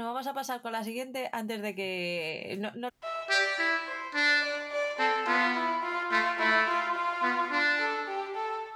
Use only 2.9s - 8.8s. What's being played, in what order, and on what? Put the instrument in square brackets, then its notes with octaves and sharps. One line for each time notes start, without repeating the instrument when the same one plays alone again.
[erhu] E5
[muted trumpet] G4 [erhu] D5
[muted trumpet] E4
[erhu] C5
[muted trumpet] D4 [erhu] D5
[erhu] D5
D5
[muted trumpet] C4 [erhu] A4
[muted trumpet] B3 [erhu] F4
[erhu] E4
F4
[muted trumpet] A3 [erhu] F4
[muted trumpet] A3 [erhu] E4
[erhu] F4
F4
[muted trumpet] B3
D4
[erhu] A4
G4
A4